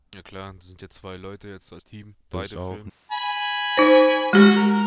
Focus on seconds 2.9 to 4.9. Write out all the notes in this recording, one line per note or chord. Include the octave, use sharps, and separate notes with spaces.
G#5 B5
D#4 C5
G#3 F#4 G4
A#4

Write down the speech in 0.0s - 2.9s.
Ja klar, das sind ja zwei Leute jetzt als Team. Das Beide auch Filme.